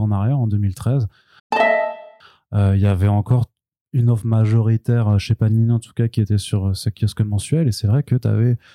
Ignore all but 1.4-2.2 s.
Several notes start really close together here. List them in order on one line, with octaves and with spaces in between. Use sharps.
A5 D#5 E5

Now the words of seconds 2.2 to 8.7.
euh, il y avait encore une offre majoritaire chez Panini en tout cas qui était sur euh, ce kiosque mensuel et c'est vrai que tu avais